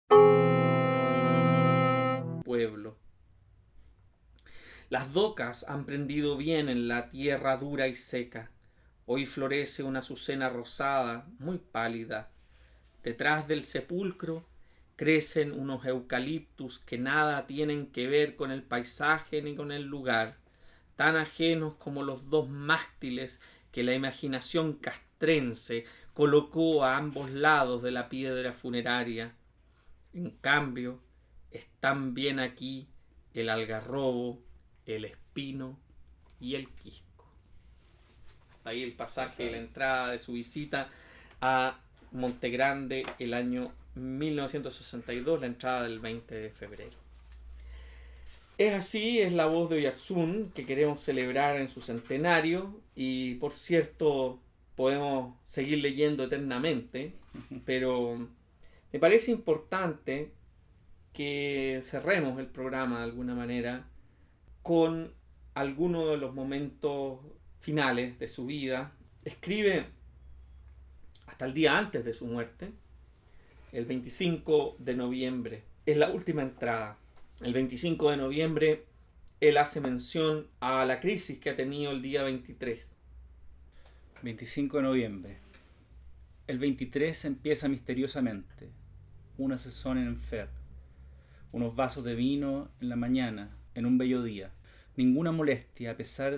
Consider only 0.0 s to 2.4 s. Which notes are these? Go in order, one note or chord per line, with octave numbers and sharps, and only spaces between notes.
B2 E3 C4 G#4 G#5 C#6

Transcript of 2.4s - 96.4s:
pueblo. Las docas han prendido bien en la tierra dura y seca. Hoy florece una azucena rosada, muy pálida. Detrás del sepulcro crecen unos eucaliptus que nada tienen que ver con el paisaje ni con el lugar, tan ajenos como los dos mástiles que la imaginación castrense colocó a ambos lados de la piedra funeraria. En cambio, están bien aquí el algarrobo, el espino y el quisco. Hasta ahí el pasaje, la entrada de su visita a Montegrande el año 1962, la entrada del 20 de febrero. Es así, es la voz de Oyarzún que queremos celebrar en su centenario y por cierto podemos seguir leyendo eternamente, pero me parece importante que cerremos el programa de alguna manera con alguno de los momentos finales de su vida. Escribe hasta el día antes de su muerte, el 25 de noviembre. Es la última entrada. El 25 de noviembre él hace mención a la crisis que ha tenido el día 23. 25 de noviembre. El 23 empieza misteriosamente. Una sesión en Fer. Unos vasos de vino en la mañana, en un bello día. Ninguna molestia, a pesar